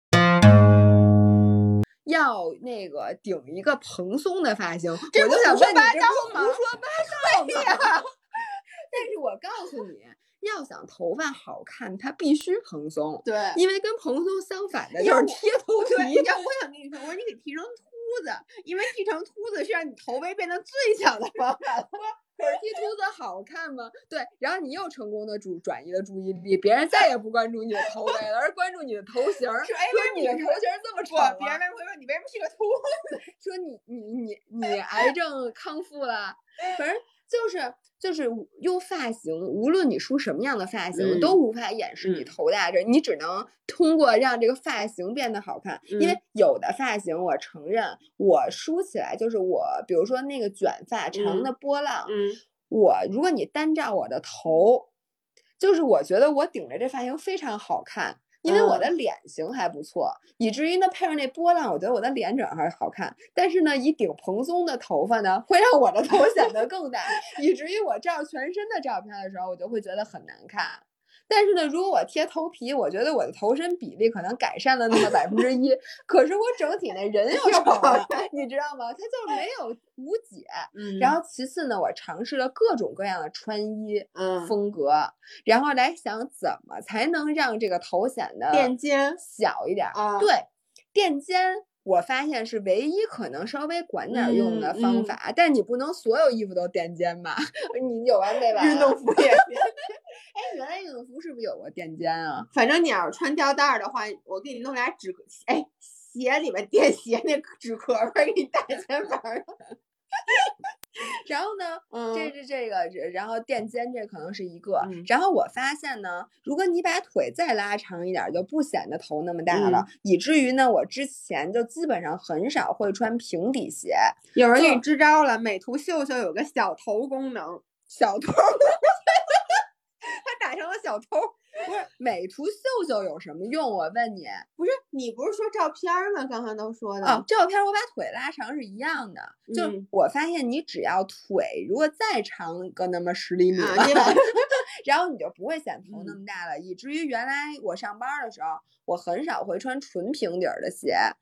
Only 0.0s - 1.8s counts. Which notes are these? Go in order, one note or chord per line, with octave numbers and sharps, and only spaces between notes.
F3
G#2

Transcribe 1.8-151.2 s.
要那个顶一个蓬松的发型，我就想问你，胡说八这不胡说八道吗？但是我告诉你，要想头发好看，它必须蓬松，对。因为跟蓬松相反的就是贴头对，皮。要我想跟你说，我说你给剃成子，因为剃成秃子是让你头围变得最小的方法。可是剃秃子好看吗？对，然后你又成功的主转移了注意力，别人再也不关注你的头围了，而关注你的头型儿。说哎，你的头型这么丑、啊，？别人会问你为什么是个秃子？说你你你你癌症康复了，反正就是就是用发型，无论你梳什么样的发型，嗯都无法掩饰你嗯。头大这，你只能通过让这个发型变得好看。因为嗯。有的发型，我承认我梳起来就是我，比如说那个卷发长的波浪，嗯。我如果你单照我的头，就是我觉得我顶着这发型非常好看，因为我的脸型还不错，以至于呢配上那波浪，我觉得我的脸整还好看。但是呢，一顶蓬松的头发呢，会让我的头 显得更大，以至于我照全身的照片的时候，我就会觉得很难看。但是呢，如果我贴头皮，我觉得我的头身比例可能改善了那么百分之一，可是我整体那人又丑了，你知道吗？它就没有无解。嗯然后其次呢，我尝试了各种各样的穿衣嗯风格，然后来想怎么才能让这个头显得垫肩小一点对，垫肩。我发现是唯一可能稍微管点儿用的嗯嗯方法，但你不能所有衣服都垫肩吧？你有完没完？运动服也是。哎，原来运动服是不是有个垫肩啊？反正你要是穿吊带儿的话，我给你弄俩纸壳，哎，鞋里面垫鞋那纸壳儿给你带 肩膀上。然后呢，这嗯这这个，然后垫肩这可能是一个。嗯然后我发现呢，如果你把腿再拉长一点儿，就不显得头那么大了，以至于呢，我之前就基本上很少会穿平底鞋。有人给你支招了，美图秀秀有个小头功能，小偷成了小偷。不是美图秀秀有什么用？我问你不是你不是说照片儿吗？刚刚都说的。啊，照片我把腿拉长是一样的，就嗯我发现你只要腿如果再长个那么十厘米然后你就不会显头那嗯么大了，以至于原来我上班的时候，我很少会穿纯平底儿的鞋，